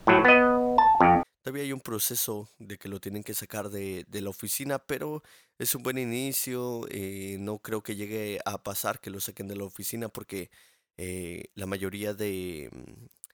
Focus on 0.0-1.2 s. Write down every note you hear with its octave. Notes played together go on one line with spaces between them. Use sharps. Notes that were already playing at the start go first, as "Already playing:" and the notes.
A2 F#3
B3 D#5
A5
F2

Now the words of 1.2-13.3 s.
todavía hay un proceso de que lo tienen que sacar de, de la oficina, pero es un buen inicio, eh, no creo que llegue a pasar que lo saquen de la oficina porque eh, la mayoría de, mm,